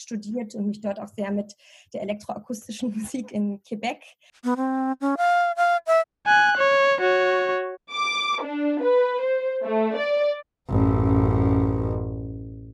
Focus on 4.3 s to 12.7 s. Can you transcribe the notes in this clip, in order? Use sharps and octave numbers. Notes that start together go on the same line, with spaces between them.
B3
C4
C#4
F5
F5
E5
G#5 F#6
C#5
F#4 C#5
D6
D4
B4
C5
A3
D5
A1 F#2